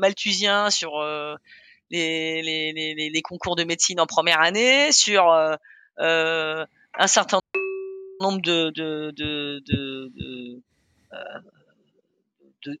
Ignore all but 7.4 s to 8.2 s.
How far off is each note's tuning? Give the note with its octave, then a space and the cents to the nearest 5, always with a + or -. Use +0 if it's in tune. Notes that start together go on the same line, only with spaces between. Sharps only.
G4 -40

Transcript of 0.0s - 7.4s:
malthusien sur les, les, les, les, concours de médecine en première année, sur un certain